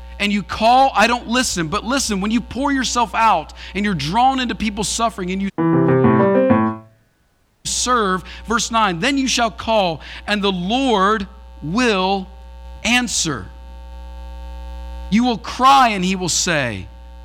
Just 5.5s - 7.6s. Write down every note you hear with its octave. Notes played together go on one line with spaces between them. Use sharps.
E3
C3
C3
A2
G3
C4
A2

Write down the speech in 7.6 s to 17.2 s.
serve, verse 9, then you shall call, and the Lord will answer. You will cry, and he will say,